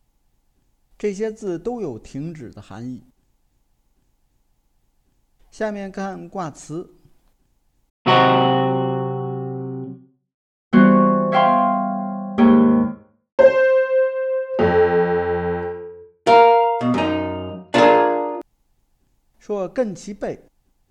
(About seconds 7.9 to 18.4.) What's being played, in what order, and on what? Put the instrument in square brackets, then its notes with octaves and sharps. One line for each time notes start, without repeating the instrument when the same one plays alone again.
[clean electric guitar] C3 F#3 C4 F#4
[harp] E3 G3 B3 F#4 C5 C#6
C#5 E5 F5 G5 B5 C6
D#2 G#2 G4 G#4 C#5 G5
[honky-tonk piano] C5
F2
[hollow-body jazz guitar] A#4 [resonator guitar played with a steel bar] F5
[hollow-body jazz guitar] B2
F#2 D#4
[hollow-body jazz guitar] D4 F4 A#4 [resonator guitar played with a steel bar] G#4 A5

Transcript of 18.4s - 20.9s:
说：“艮其背，